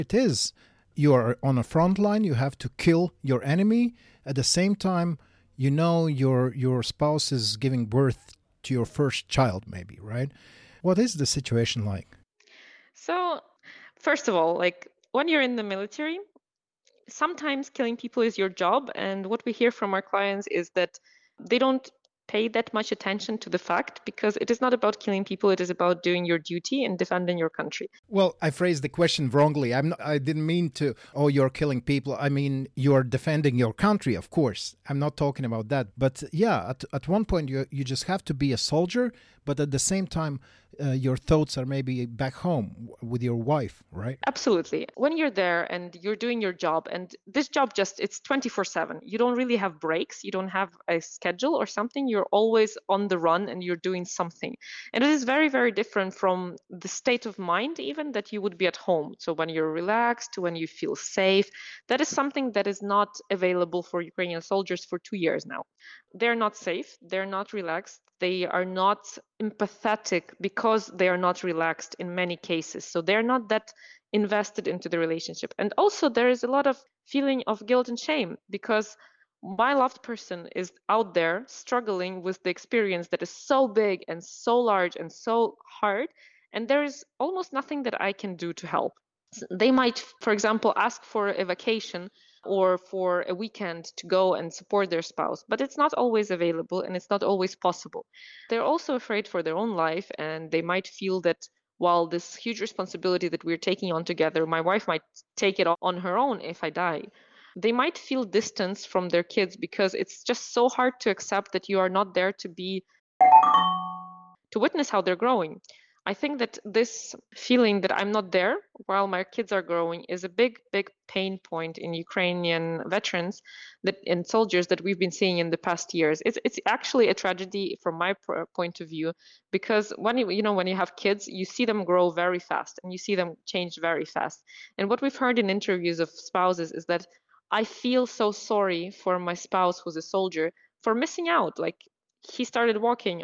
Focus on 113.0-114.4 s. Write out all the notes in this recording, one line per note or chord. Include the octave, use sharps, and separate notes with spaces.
F#5
A5
D6
C#6